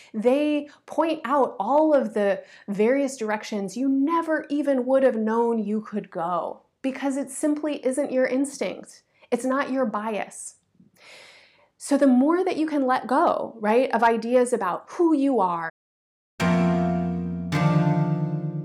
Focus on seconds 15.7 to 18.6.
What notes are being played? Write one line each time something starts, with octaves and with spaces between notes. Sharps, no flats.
F2 A#3 B3 F4 E5 G5
D3 D#3 F3 D4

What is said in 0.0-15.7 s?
They point out all of the various directions you never even would have known you could go because it simply isn't your instinct. It's not your bias. So the more that you can let go, right, of ideas about who you are